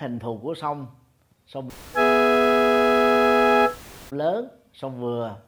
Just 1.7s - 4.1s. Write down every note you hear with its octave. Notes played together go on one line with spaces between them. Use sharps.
B3 G#4 E5 G#5